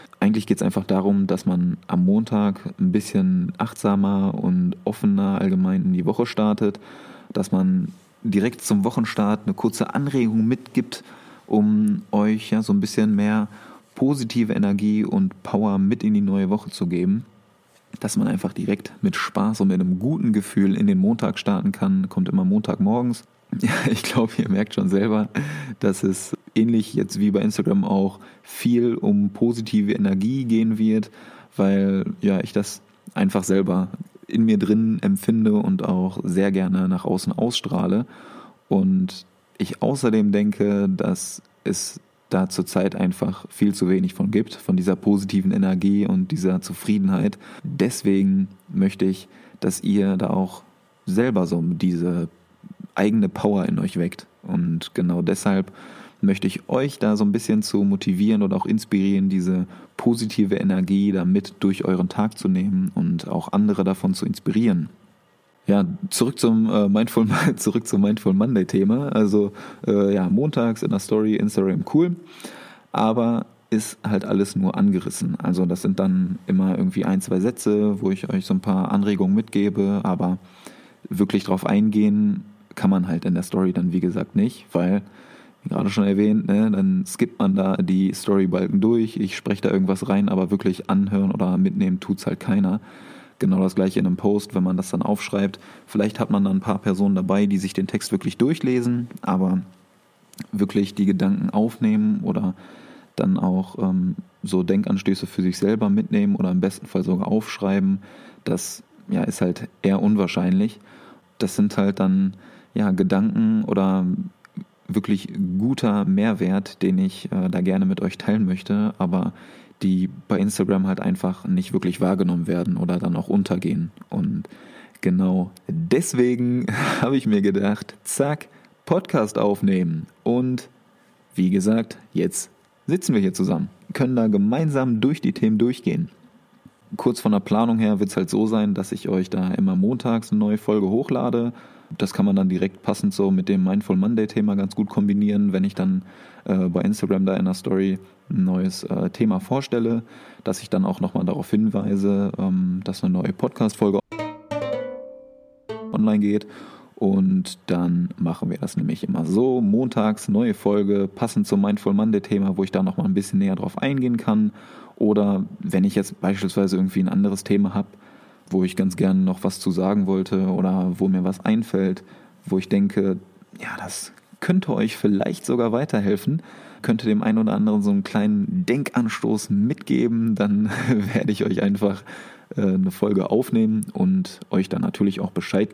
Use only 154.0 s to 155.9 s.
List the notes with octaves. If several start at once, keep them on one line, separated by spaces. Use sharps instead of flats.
E4
D#4
D4
C4
B3
A3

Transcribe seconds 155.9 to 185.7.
online geht. Und dann machen wir das nämlich immer so. Montags neue Folge, passend zum Mindful Monday Thema, wo ich da nochmal ein bisschen näher drauf eingehen kann. Oder wenn ich jetzt beispielsweise irgendwie ein anderes Thema habe, wo ich ganz gerne noch was zu sagen wollte oder wo mir was einfällt, wo ich denke, ja, das könnte euch vielleicht sogar weiterhelfen, könnte dem einen oder anderen so einen kleinen Denkanstoß mitgeben, dann werde ich euch einfach äh, eine Folge aufnehmen und euch dann natürlich auch Bescheid